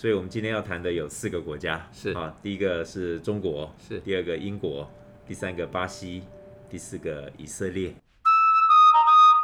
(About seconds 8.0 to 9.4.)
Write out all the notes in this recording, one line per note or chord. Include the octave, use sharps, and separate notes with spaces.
E6
D#6
A#5
D#6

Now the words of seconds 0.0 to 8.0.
所以我们今天要谈的有四个国家，是啊，第一个是中国，是第二个英国，第三个巴西，第四个以色列。